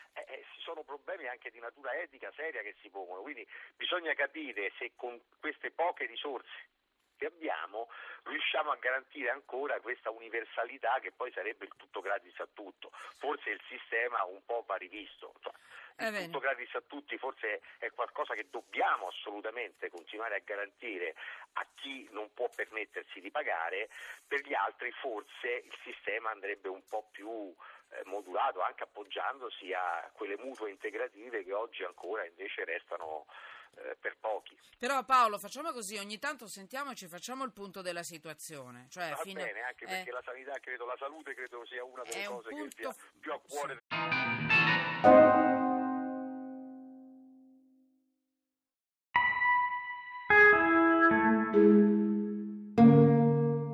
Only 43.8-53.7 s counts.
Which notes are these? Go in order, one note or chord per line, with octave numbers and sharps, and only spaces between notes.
E3 D#4 F4
C3 B3 G5
A#2
D#2
D3 E3 F3 C#4 A4 A5
C2 C4 D4 B4 D5 A#5
C4 D#4 C5 D#5 F#5
B5
G#4
E4
A3
G#3 E4 G#4
D3 A#3 C#4